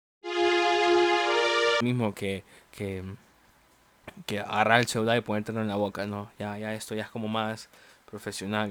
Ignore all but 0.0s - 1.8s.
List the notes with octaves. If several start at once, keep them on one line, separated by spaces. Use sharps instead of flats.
F4 G#4
A#4 D5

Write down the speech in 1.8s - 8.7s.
mismo que, que, que agarrar el celular y ponértelo en la boca. No, ya, ya esto ya es como más profesional,